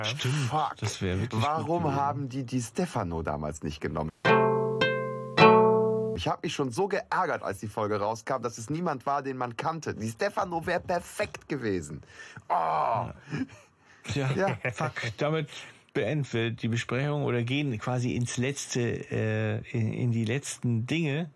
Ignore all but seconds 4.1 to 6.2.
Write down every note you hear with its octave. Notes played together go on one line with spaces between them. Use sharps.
C3 F#3 A3 C5
C5
B2 F#3 A3 E5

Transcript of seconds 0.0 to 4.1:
stimmt. Fuck. Das wäre wirklich Warum haben die die Stefano damals nicht genommen?